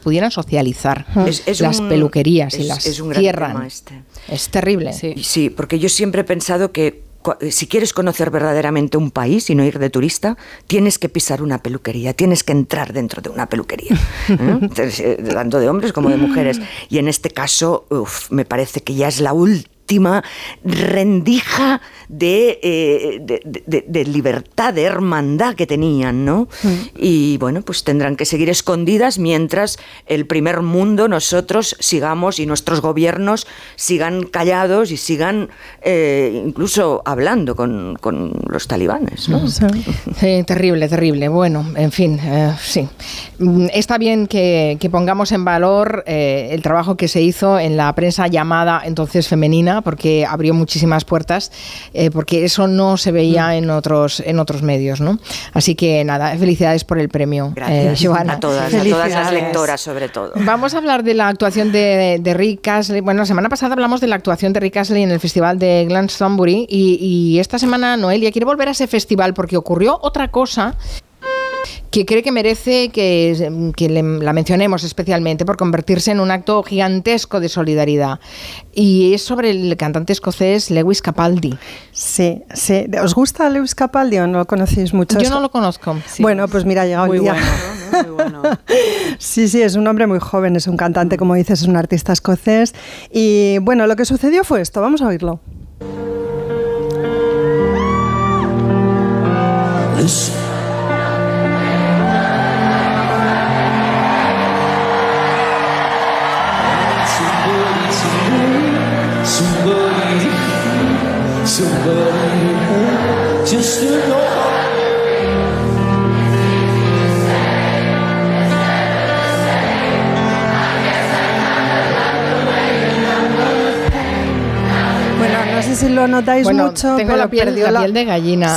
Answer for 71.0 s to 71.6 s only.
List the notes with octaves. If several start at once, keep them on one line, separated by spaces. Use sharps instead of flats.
C5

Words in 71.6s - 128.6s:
que cree que merece que, que le- la mencionemos especialmente por convertirse en un acto gigantesco de solidaridad. Y es sobre el cantante escocés Lewis Capaldi. Sí, sí. ¿Os gusta Lewis Capaldi o no lo conocéis mucho? Yo no lo conozco. Bueno, pues mira, ha llegado Muy el día. bueno, sí, sí, es un hombre muy joven, es un cantante, como dices, es un artista escocés. Y bueno, lo que sucedió fue esto, vamos a oírlo. Sé si lo notáis Bueno, mucho. tengo pero la piel, perdió la piel de gallina.